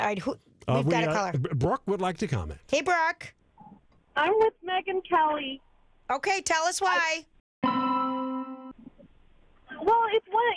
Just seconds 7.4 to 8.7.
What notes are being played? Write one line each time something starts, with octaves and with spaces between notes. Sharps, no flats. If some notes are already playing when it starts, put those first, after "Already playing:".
C4 B5 E6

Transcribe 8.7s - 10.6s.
Well, it's one.